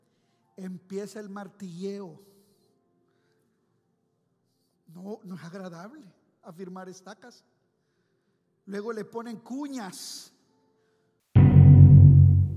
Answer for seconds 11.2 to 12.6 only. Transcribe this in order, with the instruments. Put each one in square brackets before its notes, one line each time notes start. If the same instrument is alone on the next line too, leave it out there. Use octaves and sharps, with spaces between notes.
[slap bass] G1 F#2 C#3 B3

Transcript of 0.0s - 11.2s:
empieza el martilleo. No, no es agradable afirmar estacas. Luego le ponen cuñas